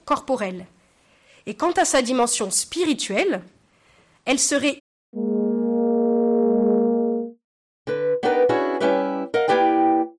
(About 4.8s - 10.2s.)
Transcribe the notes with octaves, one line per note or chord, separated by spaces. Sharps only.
G#3 A#3
D3 B4
B3 D4 D#4 G4 A#4 B4
B3 C#4 D4 E4 F#4 G#4
G3 C#4 E4 G4 B4 E5
A#4 D#5 F5 F#5
A#3 E4 G4 B4 D5 G5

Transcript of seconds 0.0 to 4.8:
corporelle. Et quant à sa dimension spirituelle, elle serait